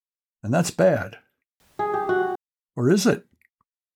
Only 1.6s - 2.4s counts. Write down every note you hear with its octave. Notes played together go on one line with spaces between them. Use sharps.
G#4
G4
F#4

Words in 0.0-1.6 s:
And that's bad.